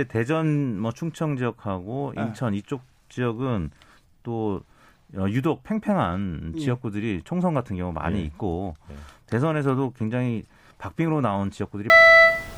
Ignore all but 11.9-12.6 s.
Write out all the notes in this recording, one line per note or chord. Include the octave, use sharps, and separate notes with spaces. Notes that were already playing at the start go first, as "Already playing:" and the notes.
Already playing: E5